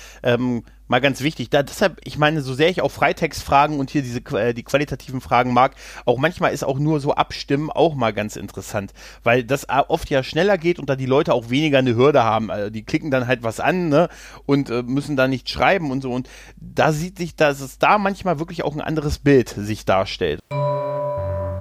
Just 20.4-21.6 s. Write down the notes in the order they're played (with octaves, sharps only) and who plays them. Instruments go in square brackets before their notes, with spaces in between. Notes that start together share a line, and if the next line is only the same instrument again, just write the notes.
[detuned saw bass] C#3 [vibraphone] D5 B5
[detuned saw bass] F#2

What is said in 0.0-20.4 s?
ähm, mal ganz wichtig. Da, deshalb, ich meine, so sehr ich auch Freitextfragen und hier diese äh, die qualitativen Fragen mag, auch manchmal ist auch nur so Abstimmen auch mal ganz interessant, weil das oft ja schneller geht und da die Leute auch weniger eine Hürde haben. Also die klicken dann halt was an ne? und äh, müssen da nicht schreiben und so. Und da sieht sich, dass es da manchmal wirklich auch ein anderes Bild sich darstellt.